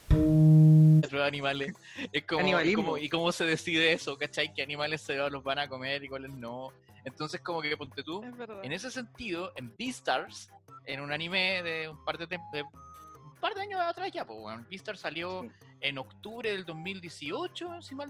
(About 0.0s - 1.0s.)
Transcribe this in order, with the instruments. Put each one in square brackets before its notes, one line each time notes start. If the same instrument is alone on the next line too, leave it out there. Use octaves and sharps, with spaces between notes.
[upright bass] D#3